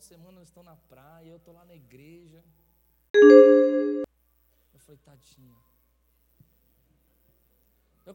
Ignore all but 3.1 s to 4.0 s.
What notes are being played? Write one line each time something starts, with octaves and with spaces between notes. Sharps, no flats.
G#4
D4
C5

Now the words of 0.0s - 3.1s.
de semana elas estão na praia, eu estou lá na igreja.